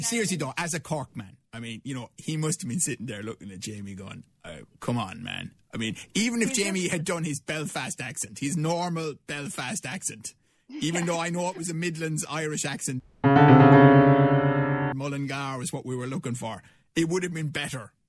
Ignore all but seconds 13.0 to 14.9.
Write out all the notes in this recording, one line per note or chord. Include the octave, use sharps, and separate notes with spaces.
C#3
D3
C3
C#3
C#3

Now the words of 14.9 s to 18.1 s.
Mullingar was what we were looking for, it would have been better